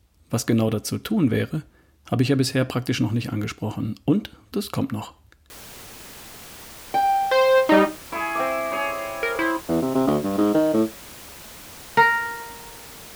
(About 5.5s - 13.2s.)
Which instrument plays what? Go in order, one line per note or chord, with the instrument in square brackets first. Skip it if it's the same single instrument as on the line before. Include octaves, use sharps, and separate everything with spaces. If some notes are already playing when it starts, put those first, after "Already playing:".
[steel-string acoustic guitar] G5
[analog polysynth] C5
G3 D#4
[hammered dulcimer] E4 G#4 [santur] C#6
[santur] C4 E5 D6
[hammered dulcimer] G#4 C#5
[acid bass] A#4
[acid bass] E4 [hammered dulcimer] C5
[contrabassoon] E2
C3
C3
D2
G2
G#2
D#3
A2
[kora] A#4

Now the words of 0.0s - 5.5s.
Was genau dazu tun wäre, habe ich ja bisher praktisch noch nicht angesprochen. Und das kommt noch.